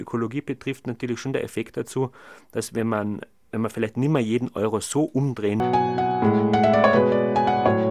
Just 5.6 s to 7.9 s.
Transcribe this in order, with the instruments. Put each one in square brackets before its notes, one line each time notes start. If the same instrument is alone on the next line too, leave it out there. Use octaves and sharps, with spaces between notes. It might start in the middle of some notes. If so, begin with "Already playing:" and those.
Already playing: [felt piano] B2 F#3 F#5
G#5
F#5
A2 G#3
F#5
E5
D5
C#5
B2 G#3 B4
D5
G#5
F#5
A2 F#3 C#5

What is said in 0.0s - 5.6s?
Ökologie betrifft, natürlich schon der Effekt dazu, dass wenn man wenn man vielleicht nicht mehr jeden Euro so umdrehen